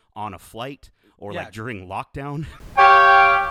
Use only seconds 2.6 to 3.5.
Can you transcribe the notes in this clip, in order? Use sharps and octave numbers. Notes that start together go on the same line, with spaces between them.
G4 C#5 F5 G5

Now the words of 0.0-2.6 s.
on a flight or Yeah. like during lockdown.